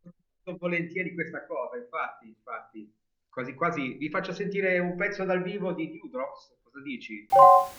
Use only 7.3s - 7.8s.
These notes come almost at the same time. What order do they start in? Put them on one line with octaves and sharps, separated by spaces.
G5 C#5 C6 F#5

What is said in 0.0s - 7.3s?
volentieri questa cosa, infatti, infatti. Quasi quasi vi faccio sentire un pezzo dal vivo di Dewdrops dici?